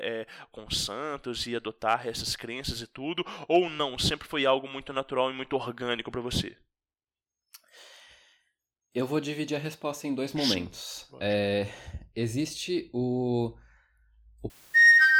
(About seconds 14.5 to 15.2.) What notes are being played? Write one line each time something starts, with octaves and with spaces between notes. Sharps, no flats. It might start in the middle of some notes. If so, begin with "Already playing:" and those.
A#6
G6